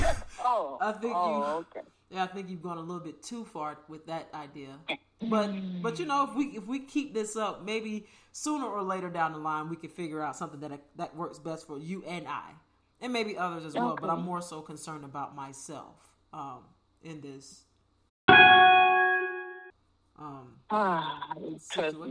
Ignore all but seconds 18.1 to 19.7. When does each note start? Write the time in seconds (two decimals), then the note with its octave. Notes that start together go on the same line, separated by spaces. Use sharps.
18.29 F#4 G#5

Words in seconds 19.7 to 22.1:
Um, Ah, trust Situation.